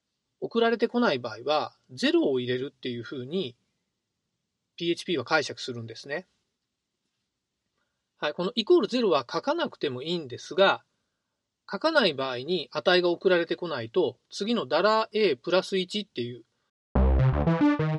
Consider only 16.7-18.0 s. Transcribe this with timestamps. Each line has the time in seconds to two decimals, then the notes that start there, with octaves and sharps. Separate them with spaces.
16.95 C2
17.19 C3
17.32 D2
17.47 E3
17.61 D4
17.79 D#3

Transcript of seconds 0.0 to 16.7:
送られてこない場合は、0を入れるっていう風に PHP は解釈するんですね。はい、このイコール0は書かなくてもいいんですが、書かない場合に値が送られてこないと、次のダラ a プラス1っていう、